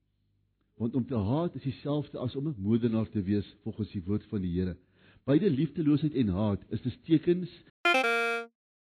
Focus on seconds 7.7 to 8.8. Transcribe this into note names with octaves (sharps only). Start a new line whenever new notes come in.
F4
C4
A#3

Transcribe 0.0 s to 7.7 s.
Want om te haat is dieselfde as om 'n moordenaar te wees volgens die woord van die Here. Beide liefdeloosheid en haat is dus tekens